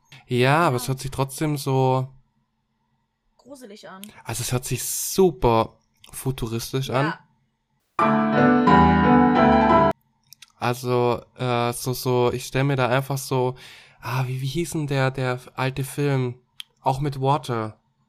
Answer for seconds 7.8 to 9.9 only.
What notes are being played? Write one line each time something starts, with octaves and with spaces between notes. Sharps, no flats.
D3 A3 E4 D6
D3 B3 D4
E2 E3 G3 B5
E2 D3 B3
D2 D3 B3 E4 G5
G5
A5
D3 G3 E4 B5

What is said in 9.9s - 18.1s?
Also, äh, so, so, ich stelle mir da einfach so, ah, wie, wie hieß denn der, der alte Film? Auch mit Water.